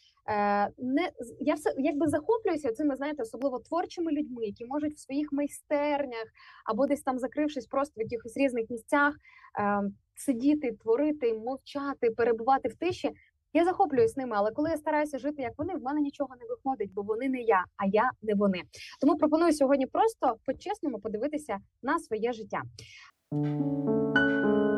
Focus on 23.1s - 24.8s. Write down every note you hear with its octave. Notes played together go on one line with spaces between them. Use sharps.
D3
C#4
A3
C#4 F#6
G#3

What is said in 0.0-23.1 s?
Е, не я все якби захоплююся цими, знаєте, особливо творчими людьми, які можуть в своїх майстернях або десь там закрившись просто в якихось різних місцях, е, сидіти, творити, мовчати, перебувати в тиші. Я захоплююсь ними, але коли я стараюся жити як вони, в мене нічого не виходить, бо вони не я, а я не вони. Тому пропоную сьогодні просто по-чесному подивитися на своє життя.